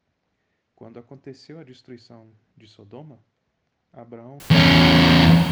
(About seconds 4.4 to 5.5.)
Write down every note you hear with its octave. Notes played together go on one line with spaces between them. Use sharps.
E2 C#4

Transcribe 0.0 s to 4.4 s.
Quando aconteceu a destruição de Sodoma, Abraão,